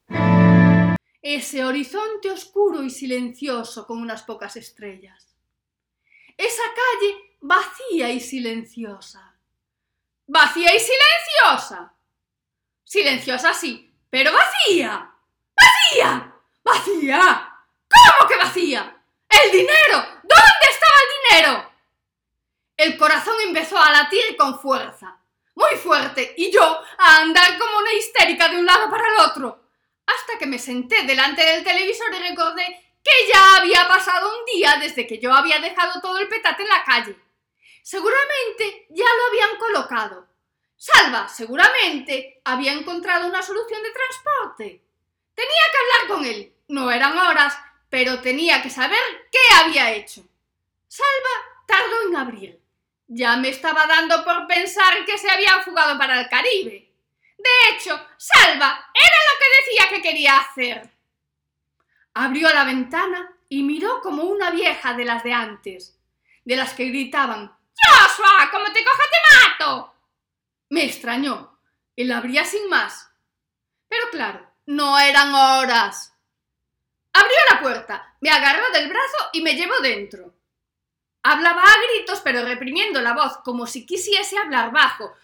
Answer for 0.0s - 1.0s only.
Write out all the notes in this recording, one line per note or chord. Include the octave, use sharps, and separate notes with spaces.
F2 A2 F3 B3 D4 E4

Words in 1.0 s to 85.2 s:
Ese horizonte oscuro y silencioso con unas pocas estrellas esa calle vacía y silenciosa. ¡Vacía y silenciosa! Silenciosa sí, pero vacía. ¡Vacía! ¡Vacía! ¿Cómo que vacía? ¡El dinero! ¿Dónde estaba el dinero? El corazón empezó a latir con fuerza, muy fuerte, y yo a andar como una histérica de un lado para el otro, hasta que me senté delante del televisor y recordé que ya había pasado un día desde que yo había dejado todo el petate en la calle. Seguramente ya lo habían colocado. Salva, seguramente, había encontrado una solución de transporte. Tenía que hablar con él. No eran horas, pero tenía que saber qué había hecho. Salva tardó en abrir. Ya me estaba dando por pensar que se había fugado para el Caribe. De hecho, Salva era lo que decía que quería hacer. Abrió la ventana y miró como una vieja de las de antes. de las que gritaban ¡Joshua! ¡Como te coja te mato! Me extrañó. Él abría sin más. Pero claro, no eran horas. Abrió la puerta, me agarró del brazo y me llevó dentro. Hablaba a gritos, pero reprimiendo la voz, como si quisiese hablar bajo.